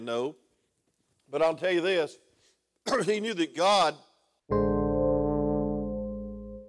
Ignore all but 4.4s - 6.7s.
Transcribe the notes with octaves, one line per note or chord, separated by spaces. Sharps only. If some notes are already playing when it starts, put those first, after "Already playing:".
A1 D3 G#3 C5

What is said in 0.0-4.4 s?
know. But I'll tell you this he knew that God